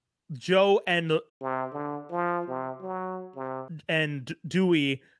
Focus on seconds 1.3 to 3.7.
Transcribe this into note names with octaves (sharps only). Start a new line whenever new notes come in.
C3
D3
F3
C3
F#3
C3